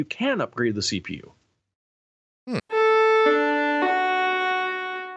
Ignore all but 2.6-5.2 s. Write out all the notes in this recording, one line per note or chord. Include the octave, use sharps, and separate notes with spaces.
A4
D4
F#4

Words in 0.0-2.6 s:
can upgrade the CPU. Hmm.